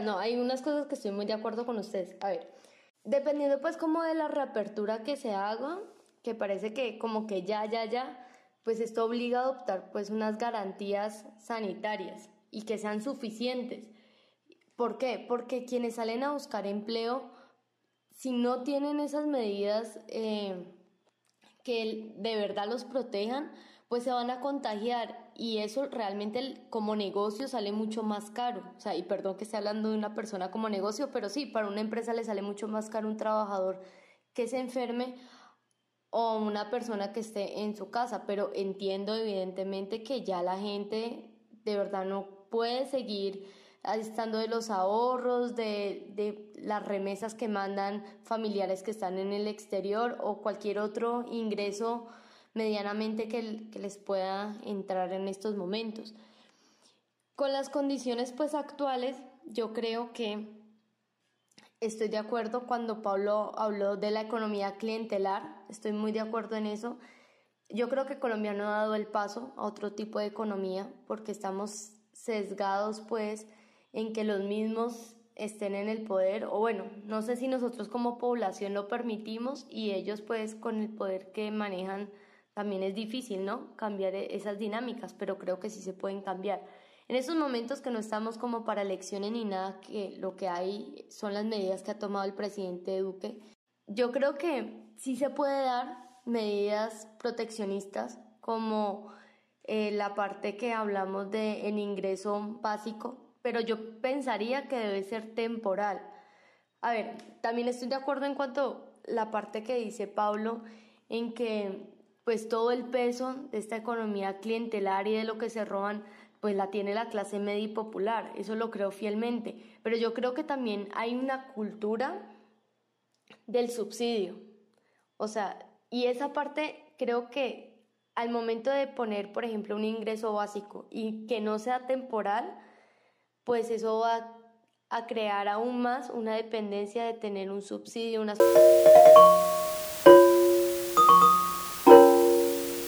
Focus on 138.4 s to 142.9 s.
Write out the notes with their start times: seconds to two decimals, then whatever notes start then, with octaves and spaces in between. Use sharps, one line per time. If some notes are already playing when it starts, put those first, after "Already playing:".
Already playing: F4 A#4 C#5
138.55 D#5
138.86 D#5
138.95 F5
139.05 D#5
139.16 C#6
140.06 F4 C#5
140.97 D#6
141.09 C#6
141.22 D#6
141.87 C#4 F4 A#4 C#5 A#5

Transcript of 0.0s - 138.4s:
no, hay unas cosas que estoy muy de acuerdo con ustedes. A ver, dependiendo pues como de la reapertura que se haga, que parece que como que ya, ya, ya, pues esto obliga a adoptar pues unas garantías sanitarias y que sean suficientes. ¿Por qué? Porque quienes salen a buscar empleo, si no tienen esas medidas eh, que de verdad los protejan, pues se van a contagiar y eso realmente como negocio sale mucho más caro. O sea, y perdón que esté hablando de una persona como negocio, pero sí, para una empresa le sale mucho más caro un trabajador que se enferme o una persona que esté en su casa, pero entiendo evidentemente que ya la gente de verdad no puede seguir estando de los ahorros, de, de, las remesas que mandan familiares que están en el exterior o cualquier otro ingreso medianamente que, que les pueda entrar en estos momentos. Con las condiciones pues actuales, yo creo que estoy de acuerdo cuando Pablo habló de la economía clientelar, estoy muy de acuerdo en eso. Yo creo que Colombia no ha dado el paso a otro tipo de economía porque estamos sesgados pues en que los mismos estén en el poder o bueno, no sé si nosotros como población lo permitimos y ellos pues con el poder que manejan también es difícil, ¿no? Cambiar e-, esas dinámicas, pero creo que sí se pueden cambiar. En esos momentos que no estamos como para elecciones ni nada, que lo que hay son las medidas que ha tomado el presidente Duque, yo creo que sí se puede dar medidas proteccionistas como eh, la parte que hablamos de en ingreso básico, pero yo pensaría que debe ser temporal. A ver, también estoy de acuerdo en cuanto a la parte que dice Pablo, en que pues todo el peso de esta economía clientelar y de lo que se roban, pues la tiene la clase media y popular, eso lo creo fielmente, pero yo creo que también hay una cultura del subsidio, o sea, y esa parte creo que al momento de poner, por ejemplo, un ingreso básico y que no sea temporal, pues eso va a crear aún más una dependencia de tener un subsidio, unas